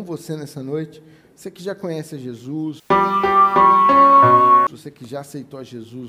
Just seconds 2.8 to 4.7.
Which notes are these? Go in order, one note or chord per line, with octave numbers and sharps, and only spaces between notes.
G3 D6
G4
G3 C#6
C#4
B2